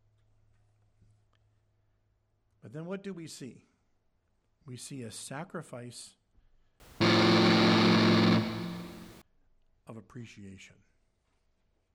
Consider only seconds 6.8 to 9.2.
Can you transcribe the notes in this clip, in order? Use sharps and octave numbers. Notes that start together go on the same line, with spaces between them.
A2 F3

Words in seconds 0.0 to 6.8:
But then what do we see? We see a sacrifice